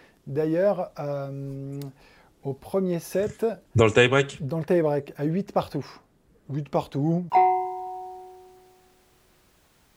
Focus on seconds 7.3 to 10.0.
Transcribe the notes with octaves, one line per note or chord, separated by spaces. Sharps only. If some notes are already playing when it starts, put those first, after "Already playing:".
F#4 F#5 A#5 B5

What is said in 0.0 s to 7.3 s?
d'ailleurs euh, au premier set Dans le tie-break dans le tie-break à 8 partout. 8 partout,